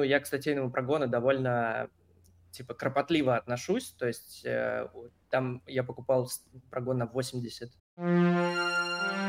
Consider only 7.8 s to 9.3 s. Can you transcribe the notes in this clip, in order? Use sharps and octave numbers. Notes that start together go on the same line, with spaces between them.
F3
F6
G3